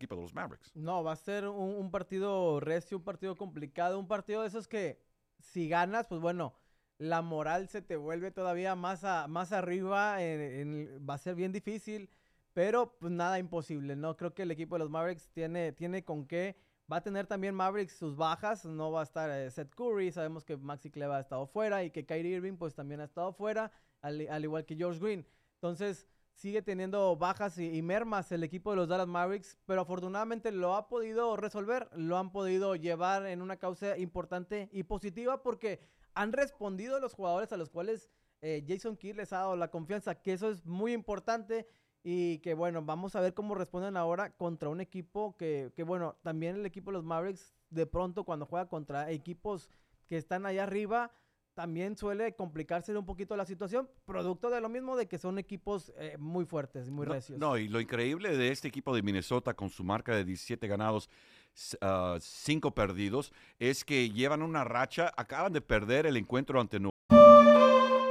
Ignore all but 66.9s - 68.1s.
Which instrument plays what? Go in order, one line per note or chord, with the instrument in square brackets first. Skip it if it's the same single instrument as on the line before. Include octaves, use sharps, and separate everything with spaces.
[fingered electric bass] A#3 [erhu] D5
[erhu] C5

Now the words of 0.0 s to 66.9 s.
equipo de los Mavericks. No, va a ser un, partido recio, un partido complicado, un partido de esos que si ganas, pues bueno, la moral se te vuelve todavía más, a, más arriba, en, va a ser bien difícil. Pero pues nada imposible, ¿no? Creo que el equipo de los Mavericks tiene, tiene con qué. Va a tener también Mavericks sus bajas. No va a estar eh, Seth Curry. Sabemos que Maxi Cleva ha estado fuera y que Kyrie Irving pues también ha estado fuera, al, al igual que George Green. Entonces sigue teniendo bajas y, y, mermas el equipo de los Dallas Mavericks, pero afortunadamente lo ha podido resolver, lo han podido llevar en una causa importante y positiva porque han respondido los jugadores a los cuales eh, Jason Kidd les ha dado la confianza, que eso es muy importante y que bueno, vamos a ver cómo responden ahora contra un equipo que, que, bueno, también el equipo de los Mavericks de pronto cuando juega contra equipos que están allá arriba, también suele complicarse un poquito la situación, producto de lo mismo de que son equipos eh, muy fuertes, muy no, recios. No, y lo increíble de este equipo de Minnesota con su marca de 17 ganados, ah, cinco perdidos, es que llevan una racha, acaban de perder el encuentro ante New